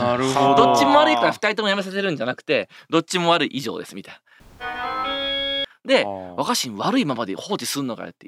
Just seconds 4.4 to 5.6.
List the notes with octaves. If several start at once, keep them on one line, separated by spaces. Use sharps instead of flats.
D#3 B3
D#3 B3
C4
G#2
C#4